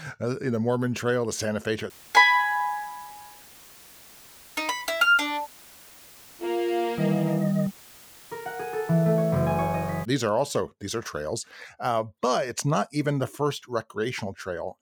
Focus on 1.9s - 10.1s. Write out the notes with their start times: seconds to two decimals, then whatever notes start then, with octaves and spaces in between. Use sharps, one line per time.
2.15 G#5 B5
4.57 D#4
4.69 B5
4.88 E4
5.01 F6
5.19 D4
6.42 A#3 F4
6.98 D#3 E3 G3 D#5
8.31 A#4
8.46 F#5
8.59 G#4
8.73 A4
8.88 E3
9.06 A3
9.18 C#5
9.32 F#1
9.46 G#5
9.59 C#5
9.74 D#5
9.89 B6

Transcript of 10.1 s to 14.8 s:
These are also these are trails, uh, but it's not even the first recreational trail.